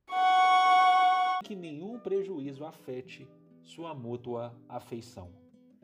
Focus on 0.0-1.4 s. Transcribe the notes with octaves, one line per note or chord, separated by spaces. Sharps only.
F#5 C#6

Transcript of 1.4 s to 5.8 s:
que nenhum prejuízo afete sua mútua afeição.